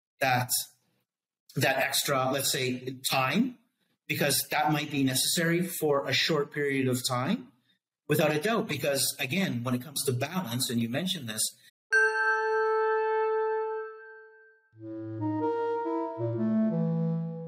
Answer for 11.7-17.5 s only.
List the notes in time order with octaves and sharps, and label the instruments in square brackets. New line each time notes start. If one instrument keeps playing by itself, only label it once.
[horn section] A4 [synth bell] G6
[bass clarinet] A2
D#4
A#4
E4
A#2
A3
E3